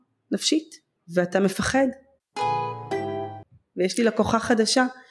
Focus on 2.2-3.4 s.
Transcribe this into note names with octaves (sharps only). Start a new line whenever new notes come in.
A#1 A#2 D3 G#4 B4 G#5
G#2 E4 G4 G5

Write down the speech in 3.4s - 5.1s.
ויש לי לקוחה חדשה